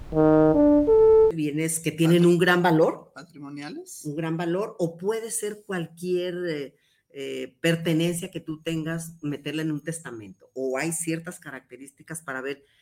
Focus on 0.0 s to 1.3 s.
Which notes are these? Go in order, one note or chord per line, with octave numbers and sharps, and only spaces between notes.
D#3
D4
A4